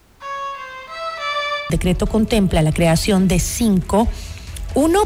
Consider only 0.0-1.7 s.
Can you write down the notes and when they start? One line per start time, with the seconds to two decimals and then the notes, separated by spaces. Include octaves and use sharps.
0.21 C#5
0.57 C5
0.89 E5
1.20 D5